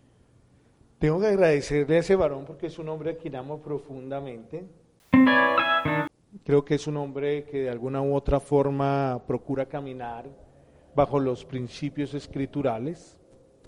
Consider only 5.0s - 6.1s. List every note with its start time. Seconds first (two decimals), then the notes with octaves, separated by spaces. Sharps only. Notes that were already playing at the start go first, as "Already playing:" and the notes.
5.14 C4
5.26 E4 B4 C#5 D5 G#5
5.58 E5 G#5 E6
5.85 D#3 D4